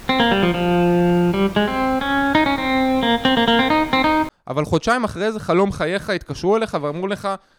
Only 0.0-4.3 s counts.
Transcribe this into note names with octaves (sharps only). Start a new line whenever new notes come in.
C4
A#3
G3
F3
F3
G3
G#3
C4
C#4
D#4
C#4
C4
A#3
C4
A#3
A#3
C4
D#4
C4
D#4